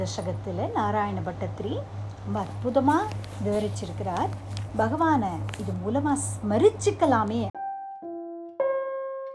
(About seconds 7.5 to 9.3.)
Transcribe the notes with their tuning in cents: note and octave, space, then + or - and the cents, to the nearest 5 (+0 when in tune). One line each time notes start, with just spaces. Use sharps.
G5 -5
E4 +45
C5 +40